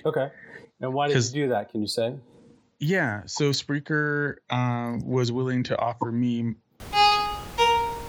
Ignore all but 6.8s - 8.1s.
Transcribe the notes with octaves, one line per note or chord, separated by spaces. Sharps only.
G#4
A#4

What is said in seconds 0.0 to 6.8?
Okay. And why did you do that? Can you say? Yeah. So Spreaker uh, was willing to offer me